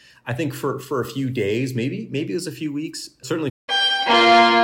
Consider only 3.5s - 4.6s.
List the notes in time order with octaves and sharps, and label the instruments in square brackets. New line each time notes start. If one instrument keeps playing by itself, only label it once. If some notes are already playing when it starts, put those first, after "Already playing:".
[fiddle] G5
A#3 F4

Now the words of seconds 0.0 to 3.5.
I think for, for a few days, maybe, maybe it was a few weeks, certainly